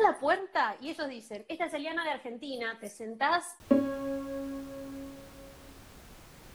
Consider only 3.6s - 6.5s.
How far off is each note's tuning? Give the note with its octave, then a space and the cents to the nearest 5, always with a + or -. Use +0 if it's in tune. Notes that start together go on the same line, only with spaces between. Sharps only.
C#4 -20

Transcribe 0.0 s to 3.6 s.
la puerta y ellos dicen, esta es Eliana de Argentina, te sentás